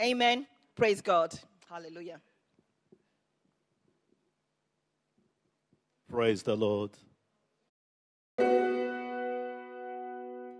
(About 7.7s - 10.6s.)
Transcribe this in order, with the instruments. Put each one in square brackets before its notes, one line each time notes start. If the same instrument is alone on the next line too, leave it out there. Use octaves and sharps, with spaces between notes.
[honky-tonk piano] B3 F#4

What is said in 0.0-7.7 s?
Amen. Praise God. Hallelujah. Praise the Lord.